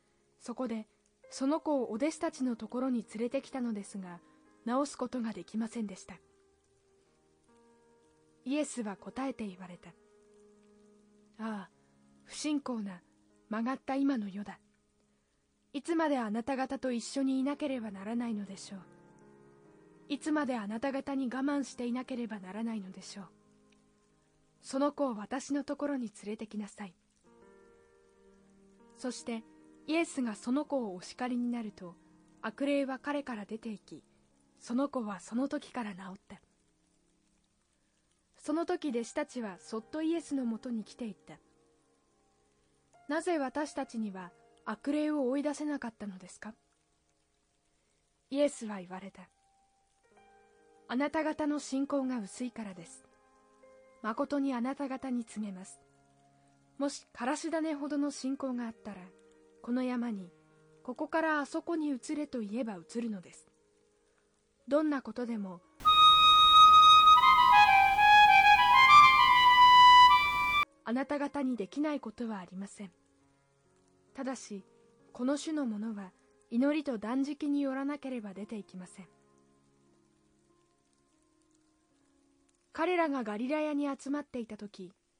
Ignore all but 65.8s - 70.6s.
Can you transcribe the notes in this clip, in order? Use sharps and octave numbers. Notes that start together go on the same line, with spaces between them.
D#6
D#6
B5
C6
B5
G#5
G5
G#5
G5
G#5
B5
C6
D6
C6
B5
B5
B5
D6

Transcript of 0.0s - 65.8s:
そこで、その子をお弟子たちのところに連れてきたのですが、治すことができませんでした。イエスは答えて言われた。ああ、不信仰な曲がった今の世だ。いつまであなた方と一緒にいなければならないのでしょう。いつまであなた方に我慢していなければならないのでしょう。その子を私のところに連れてきなさい。そして、イエスがその子をお叱りになると悪霊は彼から出て行きその子はその時から治った。その時弟子たちはそっとイエスのもとに来ていった。なぜ私たちには悪霊を追い出せなかったのですか？イエスは言われた。あなた方の信仰が薄いからです。誠にあなた方に告げます。もしからし種ほどの信仰があったらこの山にここからあそこに移れと言えば移るのです。どんなことでも